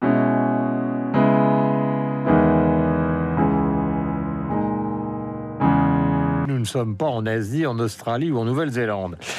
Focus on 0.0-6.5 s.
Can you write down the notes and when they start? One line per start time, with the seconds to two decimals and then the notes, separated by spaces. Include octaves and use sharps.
0.02 B2 G#3 C#4 E4
1.14 C#3 G#3 B3 E4
2.25 E2 D#3 G#3 B3 E4
3.37 C#2 C#3 E3 G#3
4.49 A#2 G#3 D#4
5.60 E2 C#3 G#3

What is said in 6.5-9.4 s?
Nous ne sommes pas en Asie, en Australie ou en Nouvelle-Zélande.